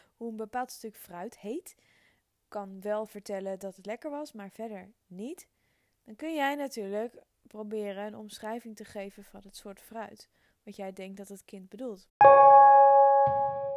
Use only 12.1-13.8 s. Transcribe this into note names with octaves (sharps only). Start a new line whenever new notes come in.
C#5 G#5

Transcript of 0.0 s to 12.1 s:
hoe een bepaald stuk fruit heet. Kan wel vertellen dat het lekker was, maar verder niet. Dan kun jij natuurlijk proberen een omschrijving te geven van het soort fruit. Wat jij denkt dat het kind bedoelt.